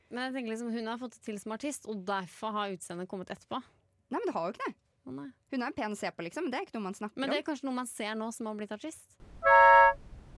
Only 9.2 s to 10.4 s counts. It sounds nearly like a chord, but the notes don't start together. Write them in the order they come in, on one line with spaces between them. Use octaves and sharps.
E5 C#5 A#5